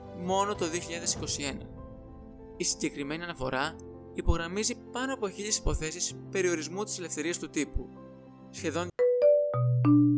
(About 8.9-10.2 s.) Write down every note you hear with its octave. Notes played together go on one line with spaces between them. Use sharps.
B4
D5
B2
D4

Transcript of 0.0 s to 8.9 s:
μόνο το 2021. Η συγκεκριμένη αναφορά υπογραμμίζει πάνω από 1000 υποθέσεις περιορισμού της ελευθερίας του τύπου, σχεδόν